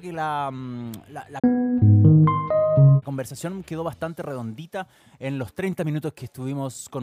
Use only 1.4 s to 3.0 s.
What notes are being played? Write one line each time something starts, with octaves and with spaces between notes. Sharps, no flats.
B3
G#2
D#3
C6
D#5
C#3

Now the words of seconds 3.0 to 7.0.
conversación quedó bastante redondita en los 30 minutos que estuvimos con